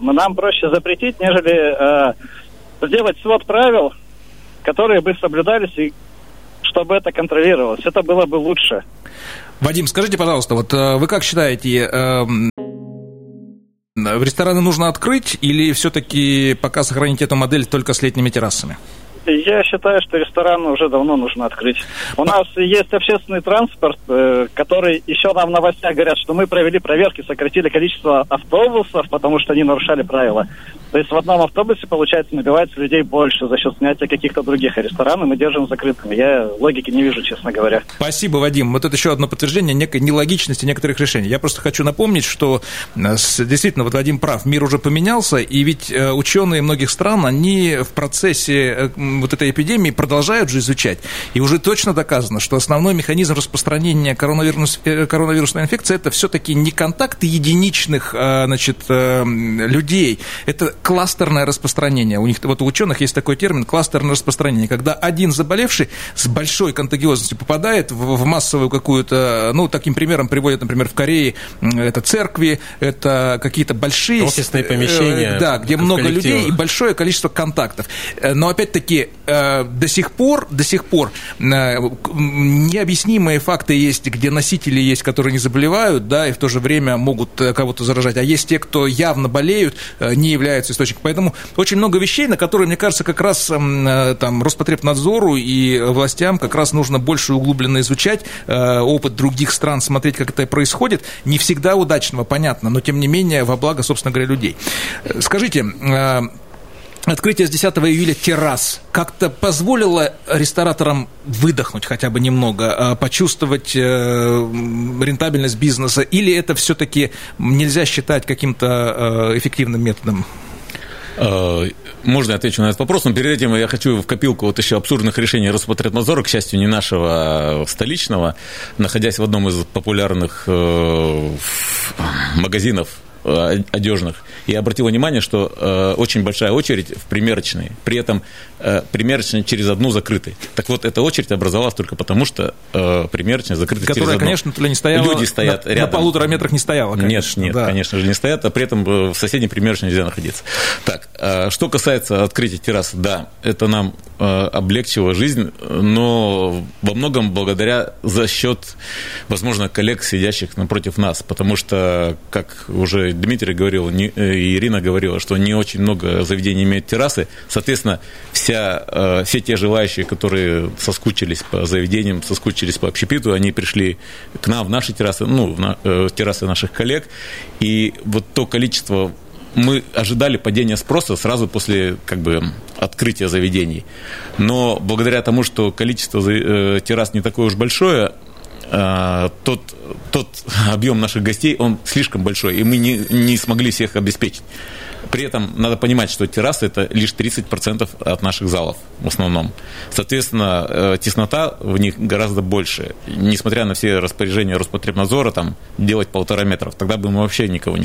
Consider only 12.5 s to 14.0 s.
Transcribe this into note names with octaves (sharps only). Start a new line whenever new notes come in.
C3 G#3 B3